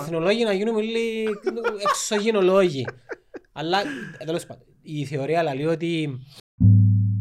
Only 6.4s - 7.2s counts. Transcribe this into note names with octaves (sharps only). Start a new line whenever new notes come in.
G#2 F#3 B3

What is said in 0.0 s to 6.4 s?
διεθνολόγοι να γίνουμε όλοι εξωγενολόγοι. Αλλά, ε, τέλος πάντων, η θεωρία λέει ότι